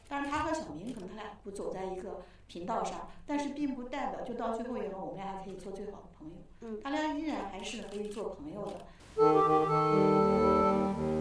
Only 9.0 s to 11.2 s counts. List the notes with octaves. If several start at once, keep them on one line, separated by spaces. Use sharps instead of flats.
D#3 A4
G4
D#3
G4
G4
D#3 A4
G3
D#2
G3
D#2
D#2